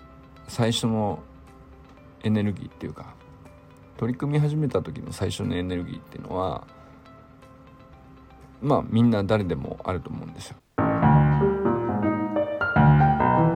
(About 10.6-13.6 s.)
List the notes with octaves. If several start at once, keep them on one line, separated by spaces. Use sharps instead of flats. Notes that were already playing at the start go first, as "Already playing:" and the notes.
A1
D2
G3
A#2
G#2
D#4
D5
F6
D2
G5
B1
E3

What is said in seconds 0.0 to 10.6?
最初のエネルギーっていうか取り組み始めた時の最初のエネルギーっていうのはまあみんな誰でもあると思うんですよ。